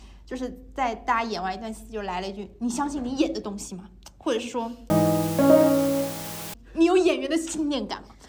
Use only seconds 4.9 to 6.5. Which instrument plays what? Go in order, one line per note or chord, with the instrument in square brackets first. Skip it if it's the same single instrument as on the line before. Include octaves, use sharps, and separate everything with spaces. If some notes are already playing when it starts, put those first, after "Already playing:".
Already playing: [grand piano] G#2 E3 D#4
C#4
D#4
C#4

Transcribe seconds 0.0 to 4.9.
就是在大家演完一段戏就来了一句：“你相信你演的东西吗？”或者是说